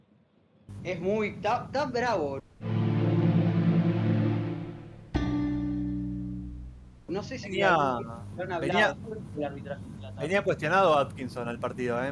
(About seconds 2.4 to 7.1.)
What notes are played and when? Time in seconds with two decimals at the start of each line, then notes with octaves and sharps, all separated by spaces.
2.59 A2 D3 E3 F3
5.14 B1 D4